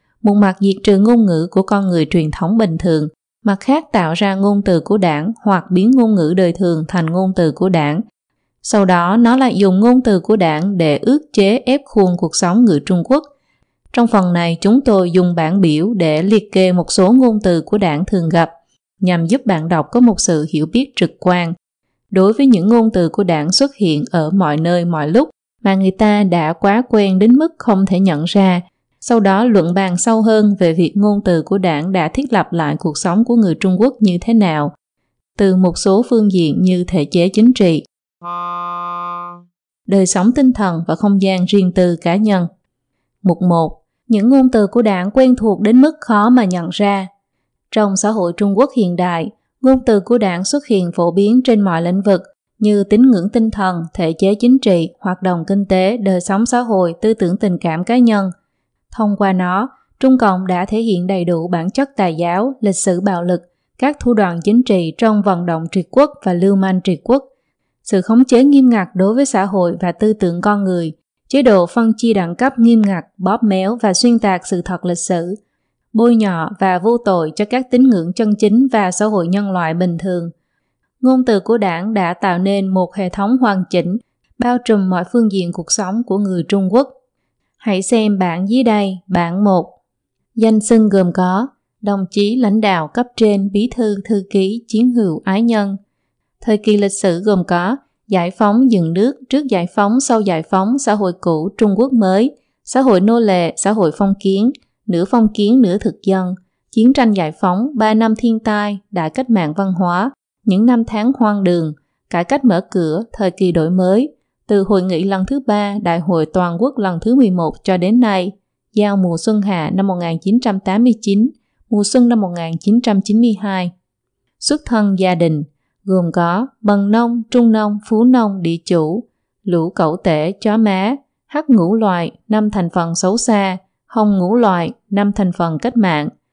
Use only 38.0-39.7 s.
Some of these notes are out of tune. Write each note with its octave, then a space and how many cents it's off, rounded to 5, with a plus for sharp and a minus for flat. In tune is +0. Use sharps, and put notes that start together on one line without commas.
F3 +0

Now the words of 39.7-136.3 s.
đời sống tinh thần và không gian riêng tư cá nhân. Mục 1 những ngôn từ của đảng quen thuộc đến mức khó mà nhận ra. Trong xã hội Trung Quốc hiện đại, ngôn từ của đảng xuất hiện phổ biến trên mọi lĩnh vực như tín ngưỡng tinh thần, thể chế chính trị, hoạt động kinh tế, đời sống xã hội, tư tưởng tình cảm cá nhân. Thông qua nó, Trung Cộng đã thể hiện đầy đủ bản chất tài giáo, lịch sử bạo lực, các thu đoàn chính trị trong vận động triệt quốc và lưu manh triệt quốc, sự khống chế nghiêm ngặt đối với xã hội và tư tưởng con người, chế độ phân chia đẳng cấp nghiêm ngặt, bóp méo và xuyên tạc sự thật lịch sử, bôi nhọ và vô tội cho các tín ngưỡng chân chính và xã hội nhân loại bình thường. Ngôn từ của đảng đã tạo nên một hệ thống hoàn chỉnh, bao trùm mọi phương diện cuộc sống của người Trung Quốc. Hãy xem bảng dưới đây, bảng 1. Danh xưng gồm có đồng chí lãnh đạo cấp trên, bí thư, thư ký, chiến hữu, ái nhân. Thời kỳ lịch sử gồm có giải phóng dừng nước trước giải phóng sau giải phóng xã hội cũ Trung Quốc mới, xã hội nô lệ, xã hội phong kiến, nửa phong kiến nửa thực dân, chiến tranh giải phóng, ba năm thiên tai, đại cách mạng văn hóa, những năm tháng hoang đường, cải cách mở cửa, thời kỳ đổi mới, từ hội nghị lần thứ ba, đại hội toàn quốc lần thứ 11 cho đến nay, giao mùa xuân hạ năm 1989, mùa xuân năm 1992. Xuất thân gia đình, gồm có bần nông, trung nông, phú nông, địa chủ, lũ cẩu tể, chó má, hắc ngũ loại, năm thành phần xấu xa, hồng ngũ loại, năm thành phần cách mạng,